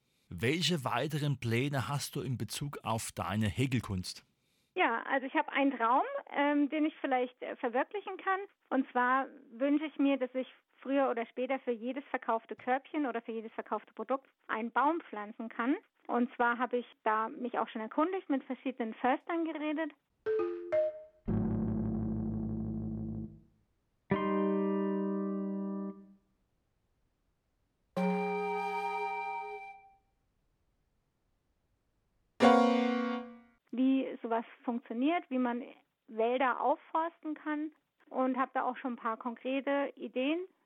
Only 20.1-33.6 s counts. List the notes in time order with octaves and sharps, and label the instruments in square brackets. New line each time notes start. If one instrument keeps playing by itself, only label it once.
[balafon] A4
F4
D#5
[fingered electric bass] G#1 A2 F#3
[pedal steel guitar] G3 D#4 C6
[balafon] F#3 [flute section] G#4 A#5 [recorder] G5
[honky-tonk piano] A#3 C4 B4 C#5 F5 F#5